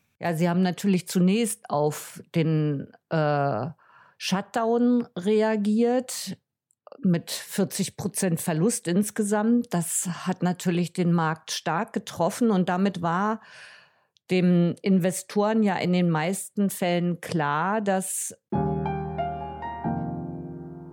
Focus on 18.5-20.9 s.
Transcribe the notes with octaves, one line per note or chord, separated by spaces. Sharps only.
D#2 C#3 G3 G#5
G5
F5
G#5
A#5
F2 C3 D#3 A#3 G5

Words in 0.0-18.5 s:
Ja, sie haben natürlich zunächst auf den äh, Shutdown reagiert mit 40 Prozent Verlust insgesamt. Das hat natürlich den Markt stark getroffen und damit war dem Investoren ja in den meisten Fällen klar, dass